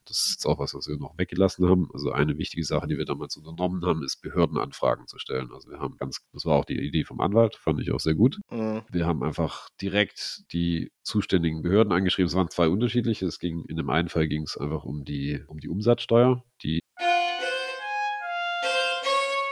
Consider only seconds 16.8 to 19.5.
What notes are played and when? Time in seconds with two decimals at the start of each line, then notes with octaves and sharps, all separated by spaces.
16.99 F4 F#5
17.40 C5
17.81 G#5
18.22 F5
18.63 C5
19.03 C#5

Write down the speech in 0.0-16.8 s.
Das ist jetzt auch was, was wir noch weggelassen haben. Also eine wichtige Sache, die wir damals unternommen haben, ist Behördenanfragen zu stellen. Also wir haben ganz, das war auch die Idee vom Anwalt, fand ich auch sehr gut. Mhm. Wir haben einfach direkt die zuständigen Behörden angeschrieben. Es waren zwei unterschiedliche. Es ging, in dem einen Fall ging es einfach um die, um die Umsatzsteuer, die